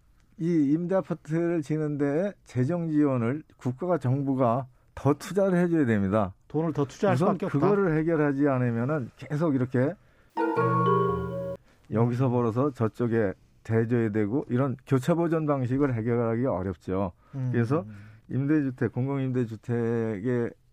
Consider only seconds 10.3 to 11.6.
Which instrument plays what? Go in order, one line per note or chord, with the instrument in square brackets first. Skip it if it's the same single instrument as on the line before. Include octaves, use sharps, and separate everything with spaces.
[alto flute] E4 [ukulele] A#4 B4 A#5 [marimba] A5
[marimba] B2 F3 E4 [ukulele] A#4 C#5 [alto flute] C#6
[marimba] G4 G#4 B5
E2
[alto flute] C#5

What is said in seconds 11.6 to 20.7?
여기서 벌어서 저쪽에 대줘야 되고 이런 교차 보전 방식을 해결하기 어렵죠. 음. 그래서 임대주택, 공공임대주택의